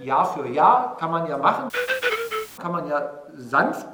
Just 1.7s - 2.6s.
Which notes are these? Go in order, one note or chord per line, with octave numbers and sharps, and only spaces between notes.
B4
C5
B4
A4
A#4
A4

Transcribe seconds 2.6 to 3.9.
kann man ja sanft